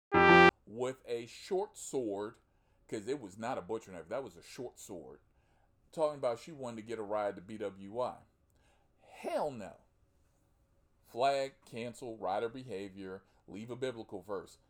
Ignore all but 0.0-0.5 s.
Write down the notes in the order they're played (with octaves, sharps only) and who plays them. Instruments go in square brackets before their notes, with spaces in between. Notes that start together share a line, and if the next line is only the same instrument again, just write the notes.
[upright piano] F2 [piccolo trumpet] G4
[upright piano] F3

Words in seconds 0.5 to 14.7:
with a short sword, because it was not a butcher knife, that was a short sword. Talking about she wanted to get a ride to BWI. Hell no. Flag, cancel, rider behavior, leave a biblical verse.